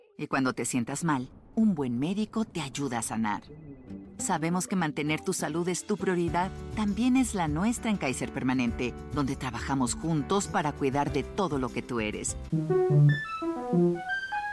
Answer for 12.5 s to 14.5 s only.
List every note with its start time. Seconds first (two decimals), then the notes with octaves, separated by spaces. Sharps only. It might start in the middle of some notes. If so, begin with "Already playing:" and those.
12.52 D#3
12.70 F#4
12.90 D3
13.09 A6
13.24 E6
13.42 E4
13.56 B3
13.73 F3
13.95 F#5
14.09 G6
14.32 G#5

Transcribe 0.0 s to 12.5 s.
Y cuando te sientas mal, un buen médico te ayuda a sanar. Sabemos que mantener tu salud es tu prioridad, también es la nuestra en Kaiser Permanente, donde trabajamos juntos para cuidar de todo lo que tú eres.